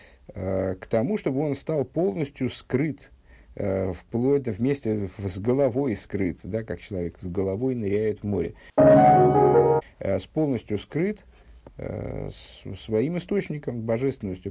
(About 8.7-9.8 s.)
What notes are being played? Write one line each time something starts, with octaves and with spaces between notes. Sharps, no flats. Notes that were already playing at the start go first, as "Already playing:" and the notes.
D#2 C#3 G#3 C#4 D#5
F#5
F#4
G#4
A#4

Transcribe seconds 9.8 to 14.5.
э, с полностью скрыт э, с своим источником, божественностью.